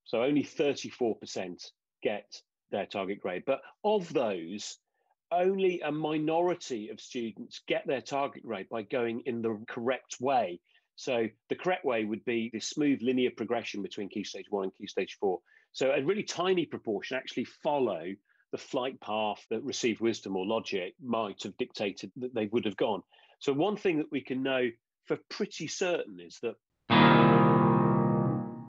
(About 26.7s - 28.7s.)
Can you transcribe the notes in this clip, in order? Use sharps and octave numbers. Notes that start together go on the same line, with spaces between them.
C2 A#2 D#3 E3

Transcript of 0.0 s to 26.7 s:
So only 34% get their target grade. But of those, only a minority of students get their target grade by going in the correct way so the correct way would be this smooth linear progression between key stage one and key stage four. So a really tiny proportion actually follow the flight path that received wisdom or logic might have dictated that they would have gone. So one thing that we can know for pretty certain is that